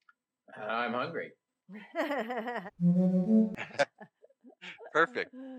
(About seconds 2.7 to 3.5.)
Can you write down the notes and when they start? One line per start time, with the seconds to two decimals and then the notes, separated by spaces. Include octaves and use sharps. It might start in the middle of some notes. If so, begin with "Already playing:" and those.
2.79 F3
2.94 F#3
3.10 F#3
3.25 A3